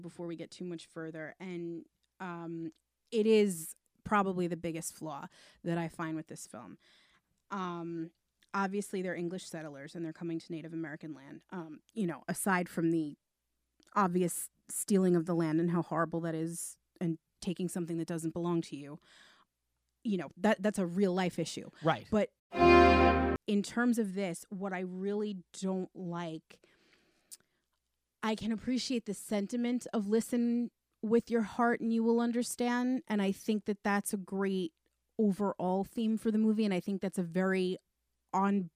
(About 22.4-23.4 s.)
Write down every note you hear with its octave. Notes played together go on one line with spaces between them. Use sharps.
D#2 D#3 G3 C4 F4